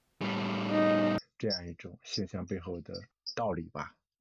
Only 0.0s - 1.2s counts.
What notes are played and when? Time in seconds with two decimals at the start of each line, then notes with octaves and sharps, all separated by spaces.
0.22 A2 G3
0.70 D#4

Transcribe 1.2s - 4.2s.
这样一种现象背后的道理吧。